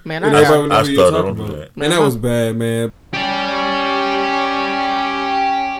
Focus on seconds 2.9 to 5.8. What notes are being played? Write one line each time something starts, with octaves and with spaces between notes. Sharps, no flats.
C#4 G4 D5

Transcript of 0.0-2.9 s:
Man, And I everybody would know I who you talking about. that. Man, that was bad, man.